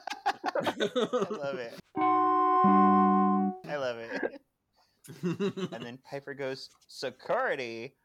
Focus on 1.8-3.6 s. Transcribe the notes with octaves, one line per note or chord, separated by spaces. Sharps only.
D#4 F#4 F#5 C6
G3 D4